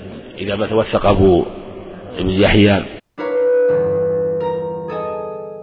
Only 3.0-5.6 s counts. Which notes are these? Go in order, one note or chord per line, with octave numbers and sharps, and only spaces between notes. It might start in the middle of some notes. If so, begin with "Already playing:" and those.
D4 E4 A#4 B4 C#5 F5
G1 E2
A#4 A#5
G#4 A4 D#5 G#5